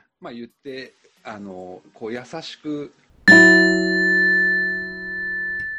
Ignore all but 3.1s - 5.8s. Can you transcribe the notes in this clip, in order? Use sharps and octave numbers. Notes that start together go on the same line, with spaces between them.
F#3 E4 A6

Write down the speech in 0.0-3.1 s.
まあ言って、あの、こう優しく